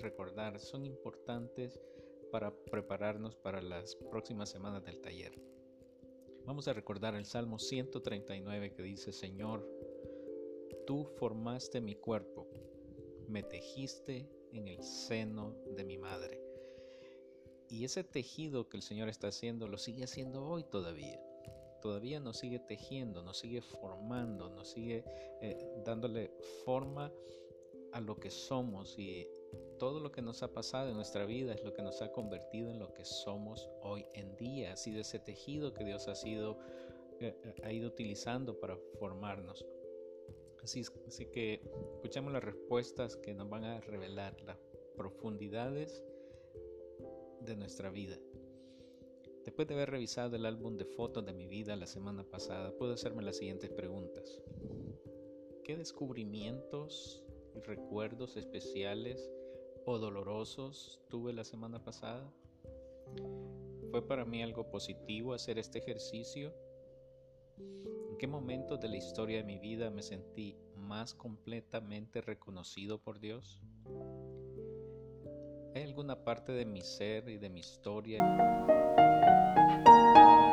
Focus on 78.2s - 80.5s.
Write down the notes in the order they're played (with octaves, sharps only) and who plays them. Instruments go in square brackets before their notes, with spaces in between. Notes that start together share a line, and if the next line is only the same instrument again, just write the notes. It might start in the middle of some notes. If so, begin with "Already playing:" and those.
Already playing: [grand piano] D#3 F#3 F5
A#3 F5
D4 D#5
D#3 F5
F5
F#3 F#5
D#3 G#5
A#3 A#5
D#4 G#5